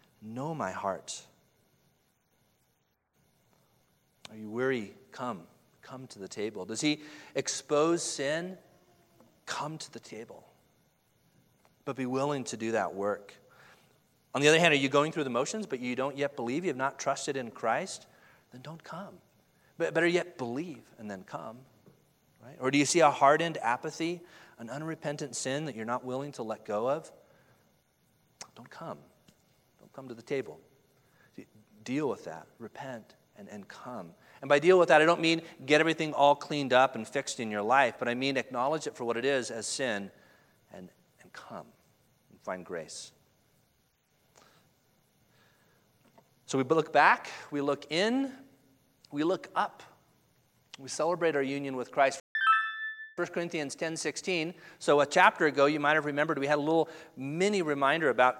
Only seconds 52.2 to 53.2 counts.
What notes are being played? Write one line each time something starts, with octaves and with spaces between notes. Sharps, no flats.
A6
G6
E6
A6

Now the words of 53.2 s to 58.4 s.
1 Corinthians 10 16. So, a chapter ago, you might have remembered we had a little mini reminder about